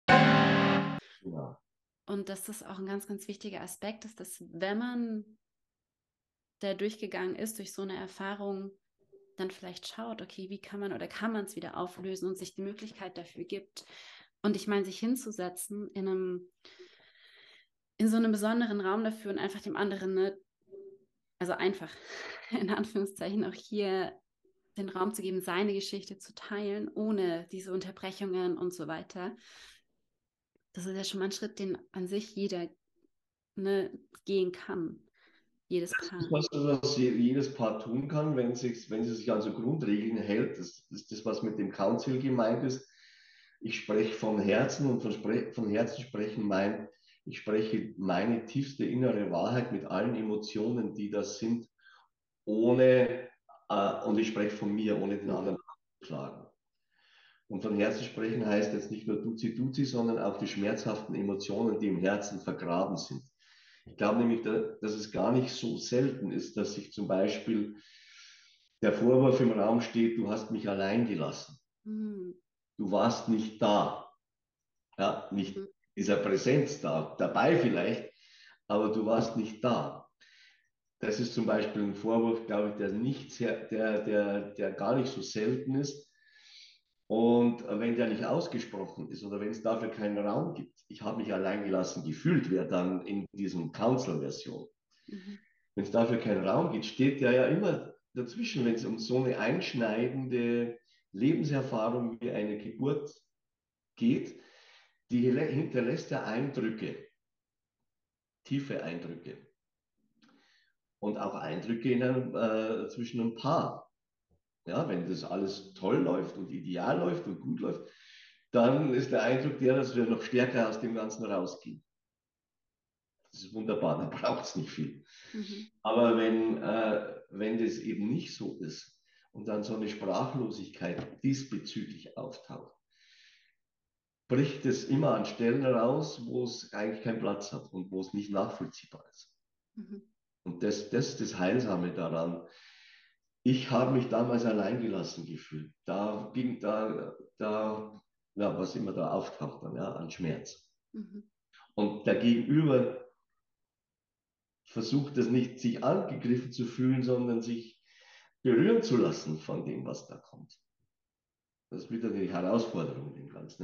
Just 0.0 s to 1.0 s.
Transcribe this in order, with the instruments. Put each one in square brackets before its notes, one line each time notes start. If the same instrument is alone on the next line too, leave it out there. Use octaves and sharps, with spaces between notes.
[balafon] D#3 A3 [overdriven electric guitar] G3 C#4 [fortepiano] C4 F#5